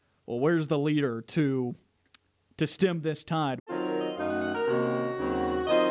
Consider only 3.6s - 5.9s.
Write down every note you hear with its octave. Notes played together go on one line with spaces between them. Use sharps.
D#3 F#3 C4 F4 A4
A#4
D#5
F#2 D#3 A3 D#4 F5
F#5
F#5
A#4
C3 D#3 A#3 C#4 F#4
D#2 C#3 F#3 C4
D#3 F#3 C4 F4 D#5